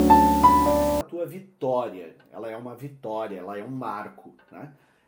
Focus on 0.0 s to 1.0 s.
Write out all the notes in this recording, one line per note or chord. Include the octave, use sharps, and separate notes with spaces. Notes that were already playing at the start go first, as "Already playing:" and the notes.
Already playing: D2 D3 F#3 C#4
A5
B5
D5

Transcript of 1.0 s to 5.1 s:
a tua vitória. Ela é uma vitória, ela é um marco. Né?